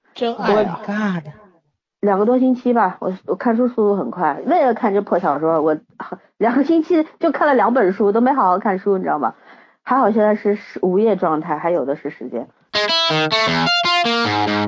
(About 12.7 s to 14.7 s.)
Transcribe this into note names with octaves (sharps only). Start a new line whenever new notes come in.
G#3
E4
D#3
A3
E2
F5
F4
A#3
G#2
G#2